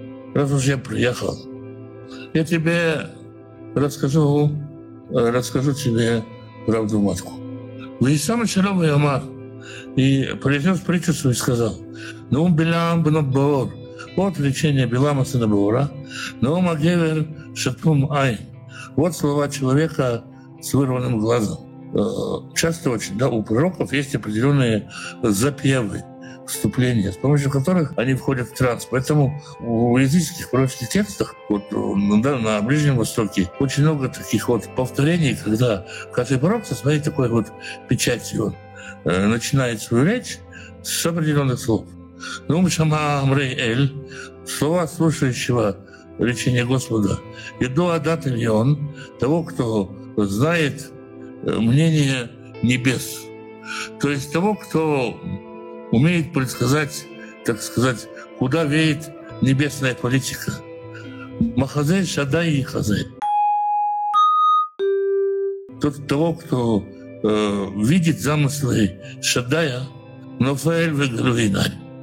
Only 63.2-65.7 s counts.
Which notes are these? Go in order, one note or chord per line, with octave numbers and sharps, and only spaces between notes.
G#5
D#6
G4